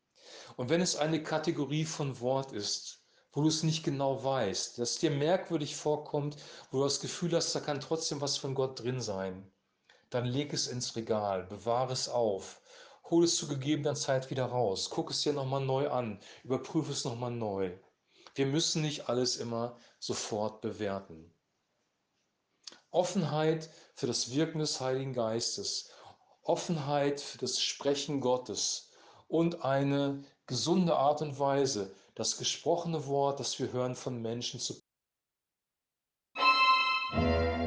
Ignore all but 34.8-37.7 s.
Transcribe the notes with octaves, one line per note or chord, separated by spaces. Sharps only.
C6 E6
E2 F5